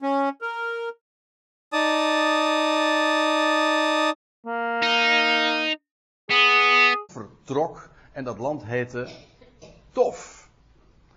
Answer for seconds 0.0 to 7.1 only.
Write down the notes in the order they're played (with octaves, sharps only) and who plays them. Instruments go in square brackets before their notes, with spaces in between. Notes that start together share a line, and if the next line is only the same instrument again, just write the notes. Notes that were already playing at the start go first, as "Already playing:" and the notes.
[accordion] C#4
A#4
[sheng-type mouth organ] D#4 D5 A5 D#6
[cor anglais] A#3
[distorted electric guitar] D#4
[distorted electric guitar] B3 [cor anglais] G#4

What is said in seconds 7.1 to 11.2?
vertrok. En dat land heette Tof.